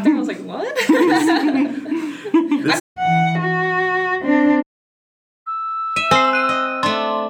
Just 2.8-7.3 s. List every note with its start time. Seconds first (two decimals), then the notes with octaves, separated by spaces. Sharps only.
3.00 E3 F#5
3.39 F#4
4.22 C4 D4
5.46 E6
5.96 E5 D#7
6.11 C4 G#5 C7
6.33 F#6 D#7
6.49 D#5
6.83 A3 D4 C6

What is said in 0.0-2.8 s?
there and was like, "What?" I